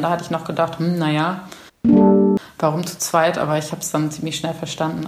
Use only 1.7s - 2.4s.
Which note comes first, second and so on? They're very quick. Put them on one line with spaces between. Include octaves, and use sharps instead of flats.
A#3 D4 G3 A4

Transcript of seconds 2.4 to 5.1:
warum zu zweit? Aber ich habe es dann ziemlich schnell verstanden.